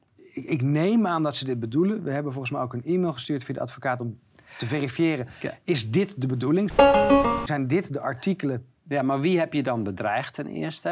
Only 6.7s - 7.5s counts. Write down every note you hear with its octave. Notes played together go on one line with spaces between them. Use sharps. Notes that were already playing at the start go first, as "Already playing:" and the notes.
C#4 C#5
G#3
C#4
A#3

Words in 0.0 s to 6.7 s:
Ik, ik neem aan dat ze dit bedoelen. We hebben volgens mij ook een e-mail gestuurd via de advocaat om te verifiëren. Is dit de bedoeling?